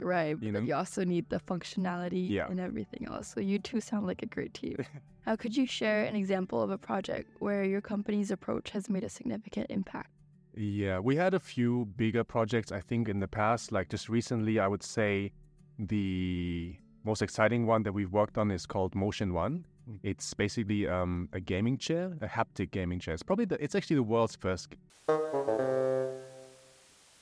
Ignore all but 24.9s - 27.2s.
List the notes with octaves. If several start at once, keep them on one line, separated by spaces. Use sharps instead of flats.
D#3
C#3
A2
C3